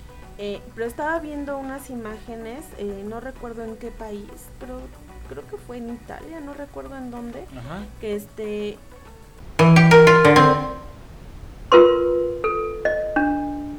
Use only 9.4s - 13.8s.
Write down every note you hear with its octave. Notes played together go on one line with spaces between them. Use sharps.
E3
G4
A#4
F4
D3
C4
F4 A#4 B4 C6
A4
D#5
D4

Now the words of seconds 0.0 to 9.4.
Eh, pero estaba viendo unas imágenes, eh, no recuerdo en qué país, pero creo que fue en Italia, no recuerdo en dónde, Ajá. que este